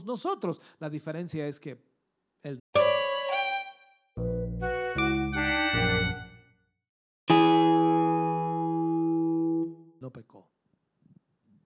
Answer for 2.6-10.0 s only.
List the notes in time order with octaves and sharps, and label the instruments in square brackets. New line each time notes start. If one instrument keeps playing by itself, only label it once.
[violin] C#5 B5 [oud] D5
[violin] G5
[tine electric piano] A#1 [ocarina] B4
[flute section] F#4 [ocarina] B4
[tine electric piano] C#2 D6 [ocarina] E4
[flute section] D4 G4 [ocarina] D#4 [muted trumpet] F#5
[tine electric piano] A#1 F#2 [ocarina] A#4
[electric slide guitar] E3 G#4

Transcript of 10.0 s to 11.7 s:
no pecó.